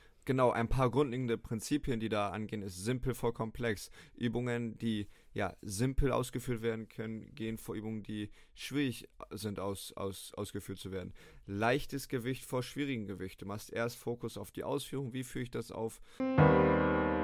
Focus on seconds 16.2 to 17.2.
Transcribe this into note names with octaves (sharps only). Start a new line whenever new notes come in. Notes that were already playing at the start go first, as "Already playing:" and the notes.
Already playing: C4
D#2 D#3 G3 B3